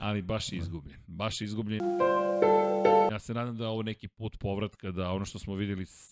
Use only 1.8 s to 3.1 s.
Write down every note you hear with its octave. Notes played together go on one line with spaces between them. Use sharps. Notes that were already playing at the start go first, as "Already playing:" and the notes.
Already playing: G3 F4 F5
C5 D5
G3 A4
A4 F5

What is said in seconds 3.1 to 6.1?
Ja se nadam da je ovo neki put povratka, da ono što smo videli